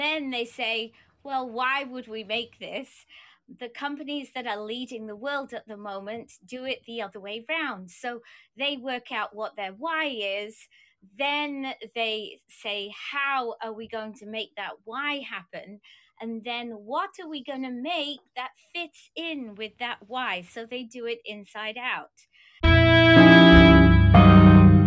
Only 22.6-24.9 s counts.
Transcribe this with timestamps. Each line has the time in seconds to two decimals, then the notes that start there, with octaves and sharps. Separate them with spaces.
22.64 F2 A#2 E4
23.16 F3 C#4 D#4 G4 G#5
23.52 C#2 G2
24.15 C3 D#3 F#3 G3 C4 D#4 F5